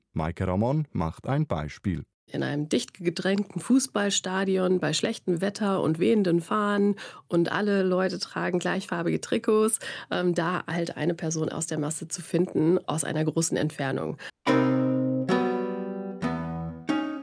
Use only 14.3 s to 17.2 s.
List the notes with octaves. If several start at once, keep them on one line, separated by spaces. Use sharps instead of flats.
C3 C4 D#4 A#4 D5 B5
F#3 G3 B3
E2 B3
C#4 D#4